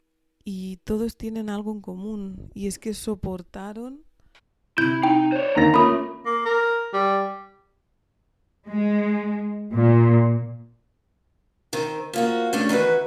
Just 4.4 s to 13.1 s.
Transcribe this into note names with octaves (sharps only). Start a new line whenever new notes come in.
C3 E4 G6
D#4 G5
C5 C#5
D#2 D#3 A#5 A#6
A3 A#3 C#4 F4 B5 D#6
A#3
A#4
G3
G#3
A#2
D#3 C4
F3 A#3 F#4
A3 C#4 D4 G4
D#3 E3 F#4 B4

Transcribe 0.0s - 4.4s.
y todos tienen algo en común y es que soportaron,